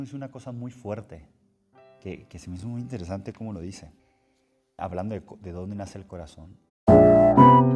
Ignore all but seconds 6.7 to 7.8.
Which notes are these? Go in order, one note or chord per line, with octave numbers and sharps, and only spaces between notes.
A#1 G#3 D4 E5
C3 B3 B5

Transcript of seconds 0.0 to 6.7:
dice una cosa muy fuerte, que, se me hizo muy interesante como lo dice. Hablando de, de dónde nace el corazón.